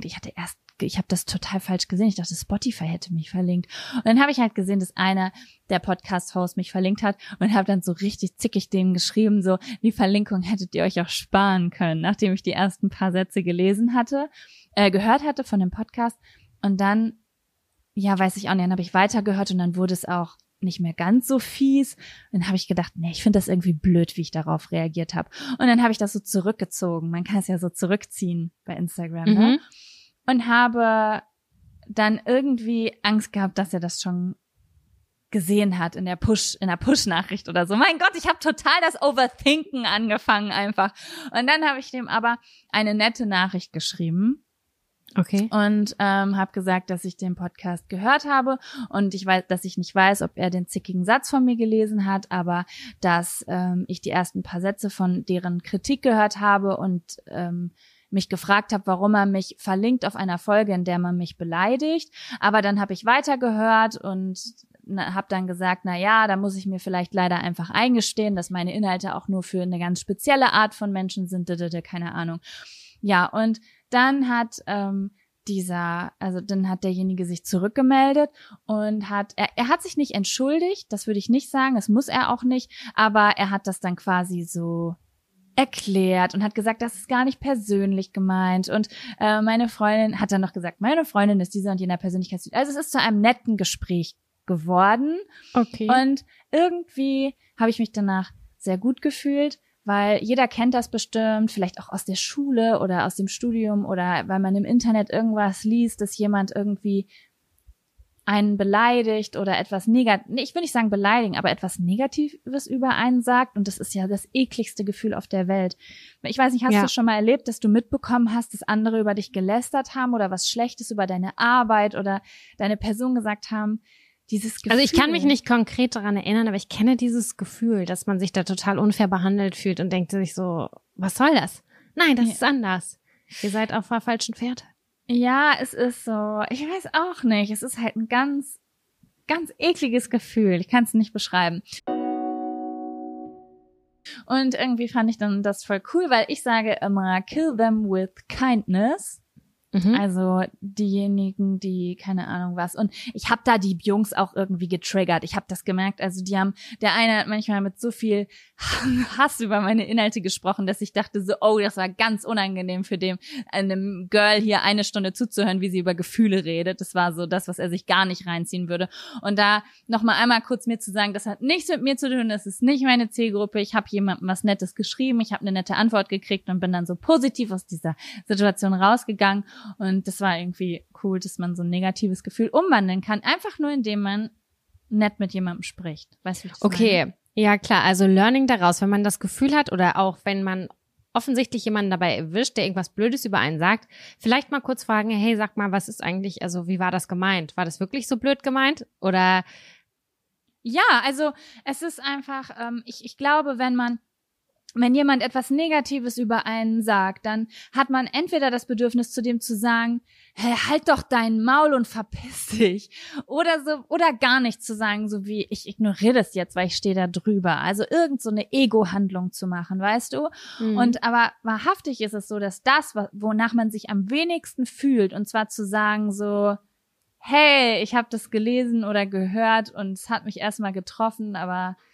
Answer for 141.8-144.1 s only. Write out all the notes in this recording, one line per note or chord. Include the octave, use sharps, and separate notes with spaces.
B3 D#4 F#4 C#5 F#5